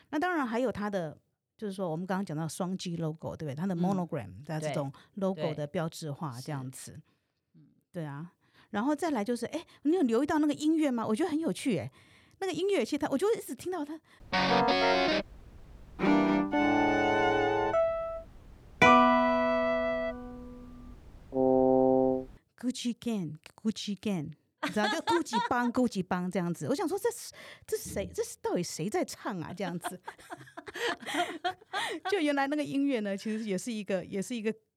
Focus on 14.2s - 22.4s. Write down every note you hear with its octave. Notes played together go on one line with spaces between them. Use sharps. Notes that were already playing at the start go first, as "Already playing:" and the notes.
F#2 C#3 F#4 A#5
A#3 B3
C#4 F#4
A#4 E5 F5
F4
G3 D#4
E3 G3 A#3 D4
A2 G#3 D4 F#5 A5
E5
B3 B4 E5 F#5 D6
C3